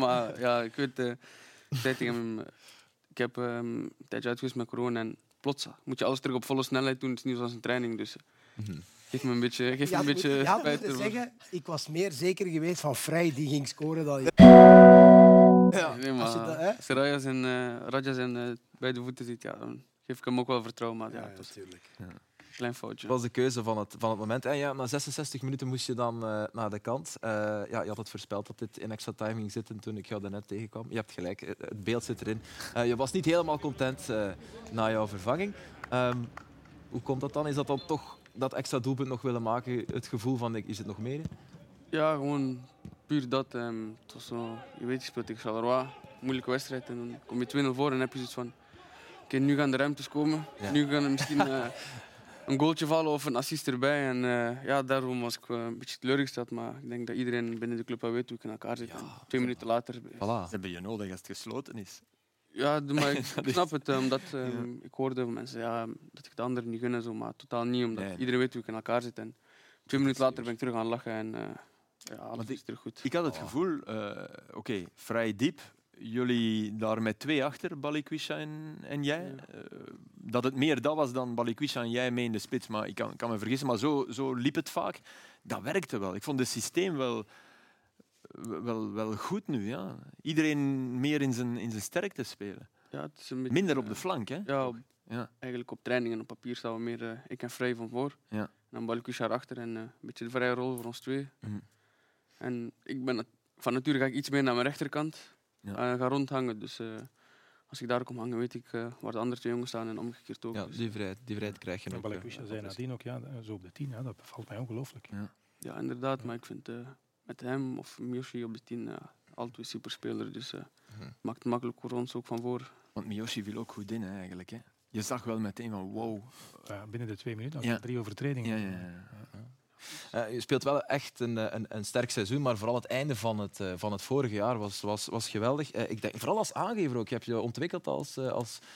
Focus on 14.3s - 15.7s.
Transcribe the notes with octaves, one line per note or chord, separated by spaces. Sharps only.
F#3 B3 E5